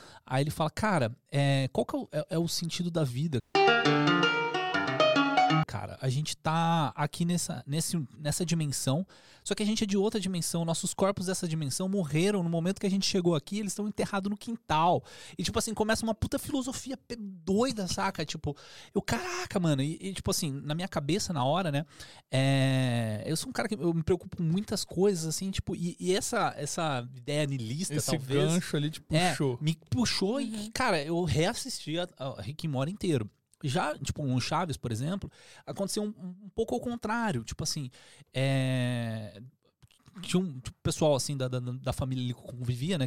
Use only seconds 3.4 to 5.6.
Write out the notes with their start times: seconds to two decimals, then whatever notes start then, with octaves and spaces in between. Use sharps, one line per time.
3.55 G4
3.67 A#3
3.85 D3
4.07 F3
4.23 A#4
4.54 F#4
4.74 G2
4.87 C3
5.00 D#5
5.16 C#4
5.37 F#5
5.50 D#3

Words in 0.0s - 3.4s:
Aí ele fala, cara, é, qual que é o, é- é o sentido da vida,